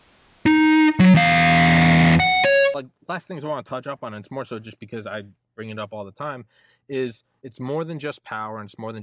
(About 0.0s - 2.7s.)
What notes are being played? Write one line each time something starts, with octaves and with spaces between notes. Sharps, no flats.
D#4
F#3
E2 F5
F#5
C#5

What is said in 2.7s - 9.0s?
like last things I want to touch up on. And it's more so just because I bring it up all the time is it's more than just power and it's more than